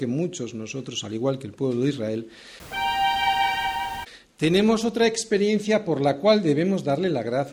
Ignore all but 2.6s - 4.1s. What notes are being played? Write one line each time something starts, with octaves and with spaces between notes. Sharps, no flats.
G5 A#5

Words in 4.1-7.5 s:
tenemos otra experiencia por la cual debemos darle las